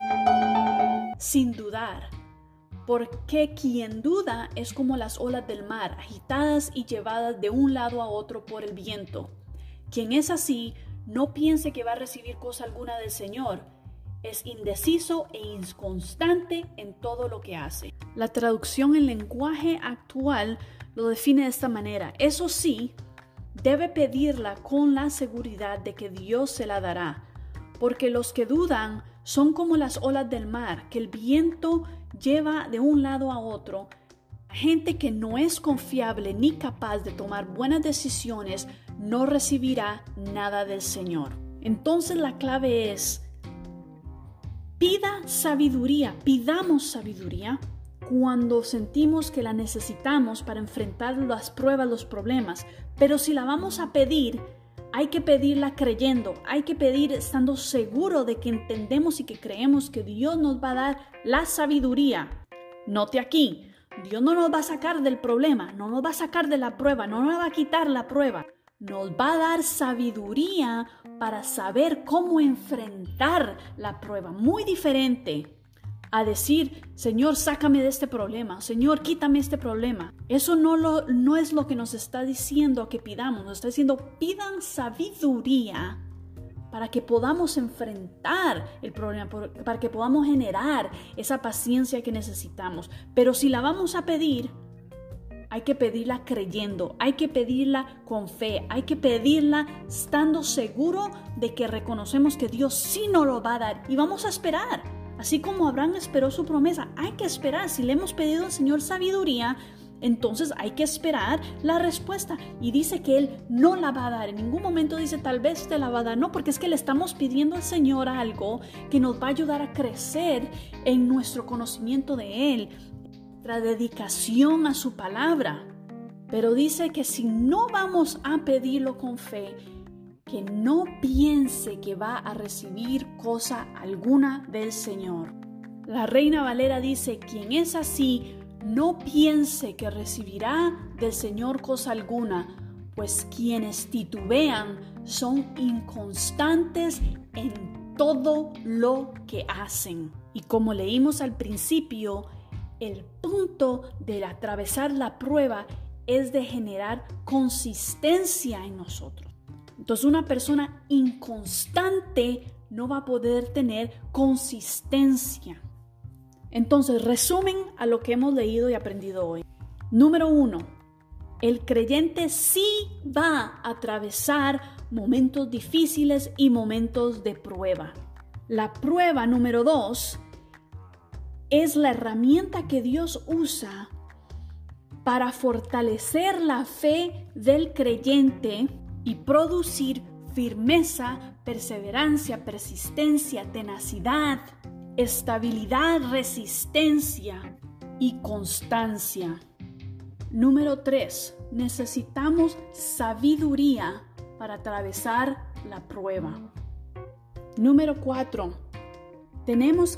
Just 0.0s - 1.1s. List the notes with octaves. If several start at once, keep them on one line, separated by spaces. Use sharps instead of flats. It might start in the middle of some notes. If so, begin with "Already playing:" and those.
Already playing: G5
G5
F#5
G5
A5
G5
F#5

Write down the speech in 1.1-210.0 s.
sin dudar, porque quien duda es como las olas del mar, agitadas y llevadas de un lado a otro por el viento. Quien es así, no piense que va a recibir cosa alguna del Señor. Es indeciso e inconstante en todo lo que hace. La traducción en lenguaje actual lo define de esta manera. Eso sí, debe pedirla con la seguridad de que Dios se la dará, porque los que dudan son como las olas del mar, que el viento lleva de un lado a otro. Gente que no es confiable ni capaz de tomar buenas decisiones no recibirá nada del Señor. Entonces la clave es, pida sabiduría, pidamos sabiduría cuando sentimos que la necesitamos para enfrentar las pruebas, los problemas. Pero si la vamos a pedir, hay que pedirla creyendo, hay que pedir estando seguro de que entendemos y que creemos que Dios nos va a dar la sabiduría. Note aquí, Dios no nos va a sacar del problema, no nos va a sacar de la prueba, no nos va a quitar la prueba. Nos va a dar sabiduría para saber cómo enfrentar la prueba. Muy diferente a decir, Señor, sácame de este problema, Señor, quítame este problema. Eso no, lo, no es lo que nos está diciendo que pidamos, nos está diciendo, pidan sabiduría para que podamos enfrentar el problema, para que podamos generar esa paciencia que necesitamos. Pero si la vamos a pedir, hay que pedirla creyendo, hay que pedirla con fe, hay que pedirla estando seguro de que reconocemos que Dios sí nos lo va a dar y vamos a esperar. Así como Abraham esperó su promesa, hay que esperar. Si le hemos pedido al Señor sabiduría, entonces hay que esperar la respuesta. Y dice que Él no la va a dar. En ningún momento dice tal vez te la va a dar. No, porque es que le estamos pidiendo al Señor algo que nos va a ayudar a crecer en nuestro conocimiento de Él, la dedicación a su palabra. Pero dice que si no vamos a pedirlo con fe, que no piense que va a recibir cosa alguna del Señor. La reina Valera dice, quien es así, no piense que recibirá del Señor cosa alguna, pues quienes titubean son inconstantes en todo lo que hacen. Y como leímos al principio, el punto de atravesar la prueba es de generar consistencia en nosotros. Entonces una persona inconstante no va a poder tener consistencia. Entonces, resumen a lo que hemos leído y aprendido hoy. Número uno, el creyente sí va a atravesar momentos difíciles y momentos de prueba. La prueba número dos es la herramienta que Dios usa para fortalecer la fe del creyente y producir firmeza, perseverancia, persistencia, tenacidad, estabilidad, resistencia y constancia. Número 3. Necesitamos sabiduría para atravesar la prueba. Número 4. Tenemos